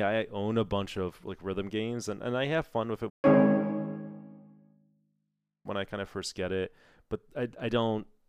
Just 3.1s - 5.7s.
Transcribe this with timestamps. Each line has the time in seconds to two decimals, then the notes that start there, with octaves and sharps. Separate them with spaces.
3.24 D#3 G#3 C4 C#4 D#4 C#5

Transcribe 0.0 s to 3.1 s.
I own a bunch of like rhythm games, and, and I have fun with it